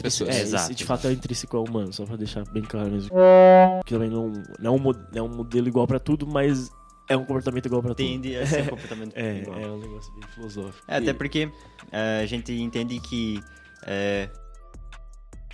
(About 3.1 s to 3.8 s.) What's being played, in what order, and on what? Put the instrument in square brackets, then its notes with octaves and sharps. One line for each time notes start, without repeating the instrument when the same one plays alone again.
[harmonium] F#3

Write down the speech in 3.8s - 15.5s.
Que também não, não, é, um, não é um modelo igual pra tudo, mas é um comportamento igual pra tudo. Tende a ser um comportamento É, igual. é um negócio bem filosófico. É, até porque é, a gente entende que é,